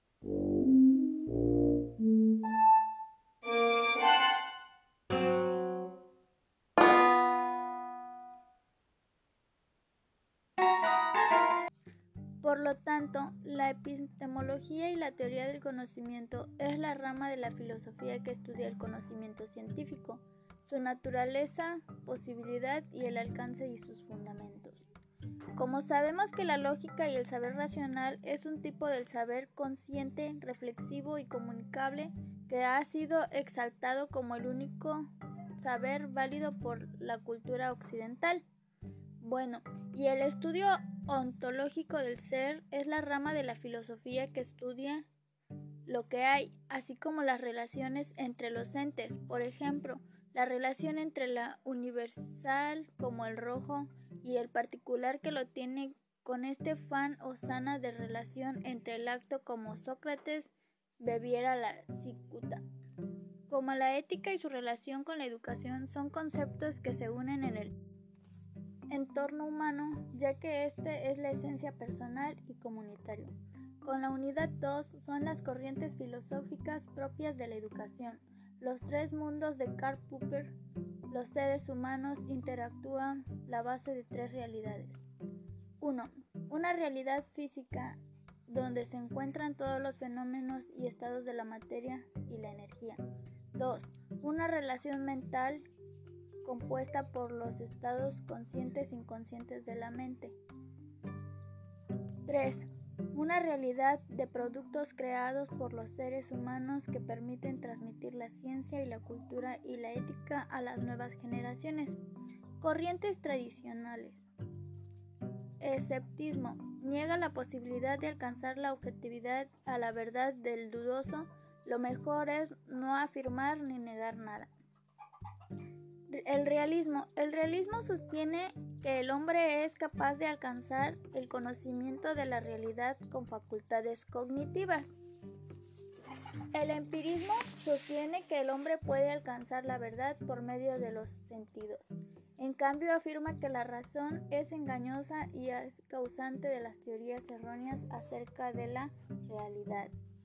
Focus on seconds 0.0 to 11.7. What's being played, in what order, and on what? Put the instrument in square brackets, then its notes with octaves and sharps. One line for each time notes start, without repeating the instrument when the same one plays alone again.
[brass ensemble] G1
C4
D#4
A#1
A3
A5
[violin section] A#3 D6 D7
F#5 G5 A5 C6 F#6
[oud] F#3 C4
[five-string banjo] B3 F4
[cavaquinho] F#4 A#5
E4 F#5 A#5 D#6
A4 C5 G#5 A#5
E4 F4 A#4
F4